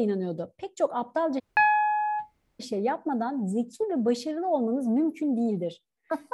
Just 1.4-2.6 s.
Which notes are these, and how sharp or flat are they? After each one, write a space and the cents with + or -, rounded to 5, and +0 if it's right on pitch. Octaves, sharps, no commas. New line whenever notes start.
G#5 +30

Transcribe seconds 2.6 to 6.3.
şey yapmadan zeki ve başarılı olmanız mümkün değildir.